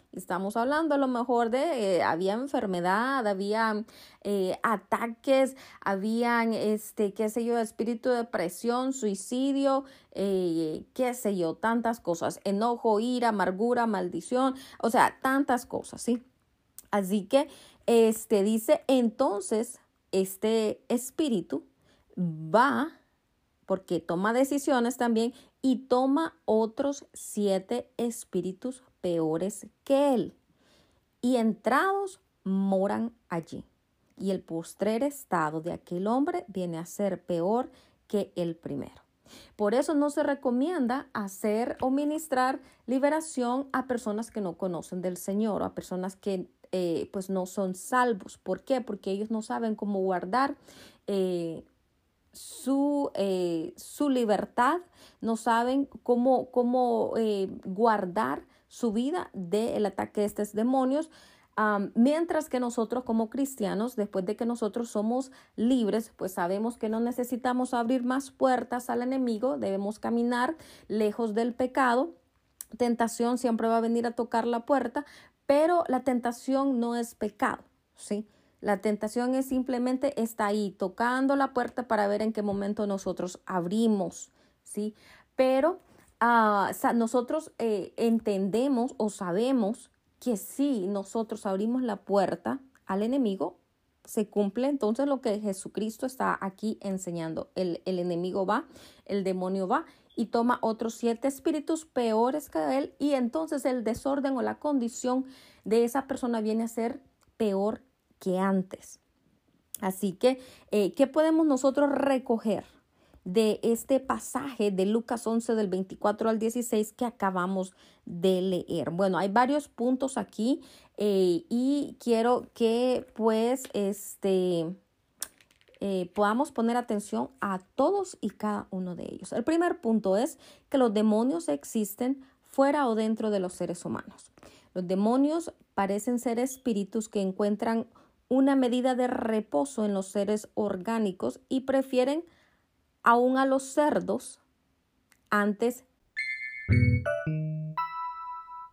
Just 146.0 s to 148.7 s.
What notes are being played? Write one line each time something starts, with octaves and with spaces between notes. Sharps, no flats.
A6 C7 C#7
F2 G#2 B2 C#7
D5 E5 F#6
D#3
B5 E6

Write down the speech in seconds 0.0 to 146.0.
Estamos hablando a lo mejor de, eh, había enfermedad, había eh, ataques, habían, este, qué sé yo, espíritu de depresión, suicidio, qué sé yo, tantas cosas, enojo, ira, amargura, maldición, o sea, tantas cosas, ¿sí? Así que este dice, entonces este espíritu va, porque toma decisiones también, y toma otros siete espíritus peores que él. Y entrados moran allí. Y el postrer estado de aquel hombre viene a ser peor que el primero. Por eso no se recomienda hacer o ministrar liberación a personas que no conocen del Señor o a personas que eh, pues no son salvos. ¿Por qué? Porque ellos no saben cómo guardar eh, su, eh, su, libertad, no saben cómo, cómo guardar su vida del ataque de estos demonios mientras que nosotros como cristianos, después de que nosotros somos libres, pues sabemos que no necesitamos abrir más puertas al enemigo, debemos caminar lejos del pecado. Tentación siempre va a venir a tocar la puerta, pero la tentación no es pecado, ¿sí? La tentación es simplemente está ahí tocando la puerta para ver en qué momento nosotros abrimos, ¿sí? Pero ah, nosotros eh, entendemos o sabemos que si nosotros abrimos la puerta al enemigo, se cumple entonces lo que Jesucristo está aquí enseñando. El, el, enemigo va, el demonio va y toma otros siete espíritus peores que él y entonces el desorden o la condición de esa persona viene a ser peor que antes. Así que, eh, ¿qué podemos nosotros recoger? de este pasaje de Lucas 11 del 24 al 16 que acabamos de leer. Bueno, hay varios puntos aquí eh, y quiero que pues este eh, podamos poner atención a todos y cada uno de ellos. El primer punto es que los demonios existen fuera o dentro de los seres humanos. Los demonios parecen ser espíritus que encuentran una medida de reposo en los seres orgánicos y prefieren aún a los cerdos antes